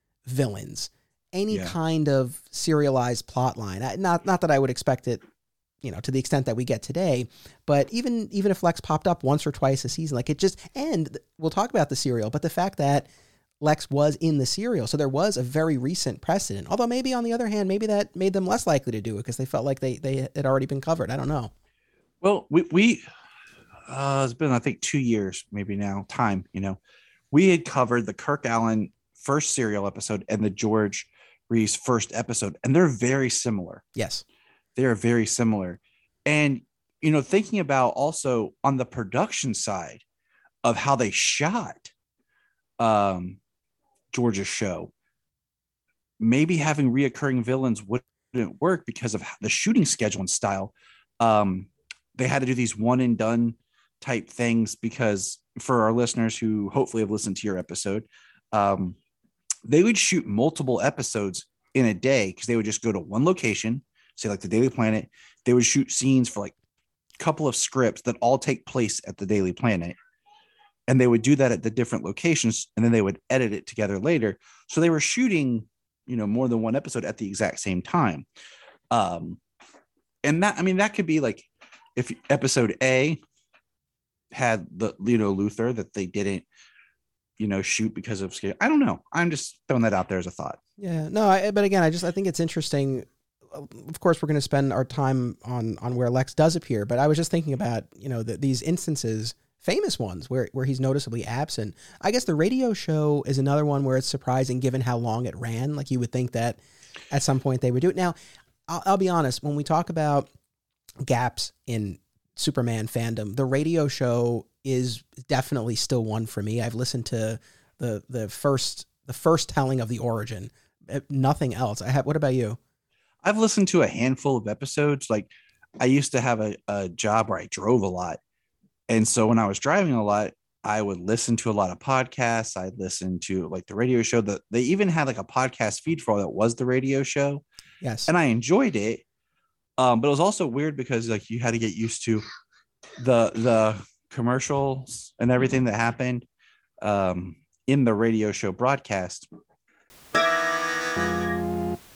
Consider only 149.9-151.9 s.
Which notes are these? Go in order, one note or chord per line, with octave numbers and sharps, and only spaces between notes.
D#3 E3 B3 E5 D6 G#6 A#6
F2 G#3 F4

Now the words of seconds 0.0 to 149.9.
villains, any yeah. kind of serialized plot line. Not not that I would expect it, you know, to the extent that we get today, but even even if Lex popped up once or twice a season, like it just and we'll talk about the serial, but the fact that Lex was in the serial. So there was a very recent precedent. Although maybe on the other hand, maybe that made them less likely to do it because they felt like they, they had already been covered. I don't know. Well, we, we uh, it's been I think two years, maybe now. Time, you know, we had covered the Kirk Alyn first serial episode and the George Reeves first episode, and they're very similar. Yes, they are very similar. And you know, thinking about also on the production side of how they shot um, George's show, maybe having reoccurring villains wouldn't work because of the shooting schedule and style. Um, they had to do these one and done type things because for our listeners who hopefully have listened to your episode, um, they would shoot multiple episodes in a day because they would just go to one location, say like the Daily Planet. They would shoot scenes for like a couple of scripts that all take place at the Daily Planet. And they would do that at the different locations and then they would edit it together later. So they were shooting, you know, more than one episode at the exact same time. Um, and that, I mean, that could be like if episode A had the, you know, Luther that they didn't you know shoot because of scale. I don't know. I'm just throwing that out there as a thought. Yeah, no, I, but again, I just I think it's interesting. Of course, we're going to spend our time on on where Lex does appear, but I was just thinking about you know the, these instances, famous ones where where he's noticeably absent. I guess the radio show is another one where it's surprising given how long it ran. Like you would think that at some point they would do it. Now, I'll, I'll be honest when we talk about gaps in Superman fandom, the radio show is definitely still one for me. I've listened to the the first the first telling of the origin, eh, nothing else. I have. What about you? I've listened to a handful of episodes. Like I used to have a, a job where I drove a lot, and so when I was driving a lot, I would listen to a lot of podcasts. I'd listen to like the radio show. That they even had like a podcast feed for all that was the radio show. Yes, and I enjoyed it. Um, but it was also weird because like you had to get used to the the commercials and everything that happened um, in the radio show broadcast.